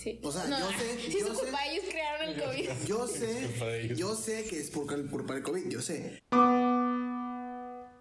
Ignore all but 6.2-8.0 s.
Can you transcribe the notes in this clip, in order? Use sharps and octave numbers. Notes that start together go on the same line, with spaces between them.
B3 D6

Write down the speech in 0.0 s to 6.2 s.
Sí. O sea, No, yo sé. sí, yo su sé, culpa, ellos crearon el COVID. Yo Es sé, yo sé que es por cul- culpa del COVID, yo sé.